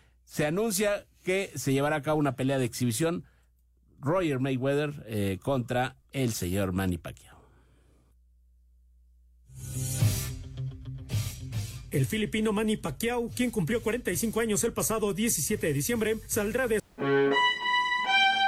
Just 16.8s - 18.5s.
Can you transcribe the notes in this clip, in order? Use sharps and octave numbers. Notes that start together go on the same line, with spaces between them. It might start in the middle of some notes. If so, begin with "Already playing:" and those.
C#3
B5
B5
G5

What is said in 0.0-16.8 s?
Se anuncia que se llevará a cabo una pelea de exhibición Roger Mayweather eh, contra el señor Manny Pacquiao. El filipino Manny Pacquiao, quien cumplió 45 años el pasado 17 de diciembre, saldrá de